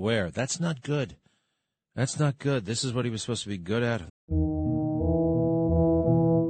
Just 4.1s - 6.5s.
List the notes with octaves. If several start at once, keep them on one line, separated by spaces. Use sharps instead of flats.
E2 D#3
B2 A#3
E2 E3
B2 A#3
E2 E3
B2 E3 A#3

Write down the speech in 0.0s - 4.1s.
Where? That's not good. That's not good. This is what he was supposed to be good at.